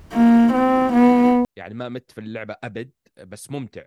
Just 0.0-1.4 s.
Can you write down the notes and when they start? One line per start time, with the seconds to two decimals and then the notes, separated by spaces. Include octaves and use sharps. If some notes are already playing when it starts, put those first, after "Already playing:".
0.13 A#3
0.53 C4
0.93 B3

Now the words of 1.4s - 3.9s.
يعني ما مت في اللعبة أبد بس ممتع.